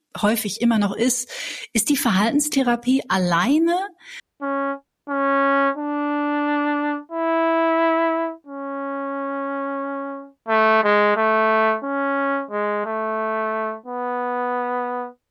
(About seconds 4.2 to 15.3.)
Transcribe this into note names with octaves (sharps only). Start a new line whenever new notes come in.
C#4
C#4
D4
E4
C#4
A3
G#3
A3
C#4
G#3
A3
B3